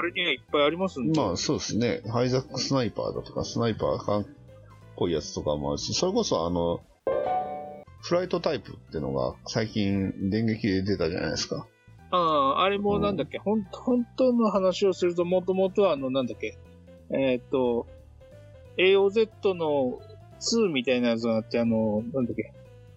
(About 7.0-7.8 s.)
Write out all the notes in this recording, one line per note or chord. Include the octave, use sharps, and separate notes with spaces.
C5
D5
F#5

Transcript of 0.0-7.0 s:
あれにはいっぱいありますんで、まあそうですね。ハイザックスナイパーだとか、スナイパーかっこいいやつとかもあるし、それこそあの、